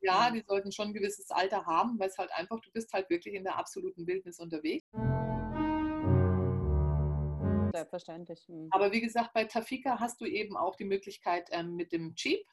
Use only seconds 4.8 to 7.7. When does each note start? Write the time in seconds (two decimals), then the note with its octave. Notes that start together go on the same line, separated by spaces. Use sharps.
4.95 F1 A3
5.52 D#4
6.00 F#2 C3
6.58 D2
7.38 F#2 G#3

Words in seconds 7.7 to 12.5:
Selbstverständlich. Mhm. Aber wie gesagt, bei Tafika hast du eben auch die Möglichkeit, ähm, mit dem Jeep